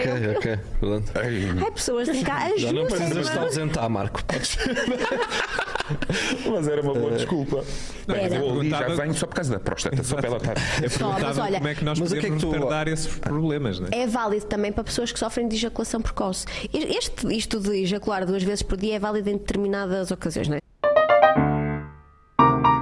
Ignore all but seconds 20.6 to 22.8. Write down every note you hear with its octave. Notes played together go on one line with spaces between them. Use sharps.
D5
D#5
D5 F5
D#5 G5
D2 D3
D2 C3 D#3 A#5 D6
A#5 D6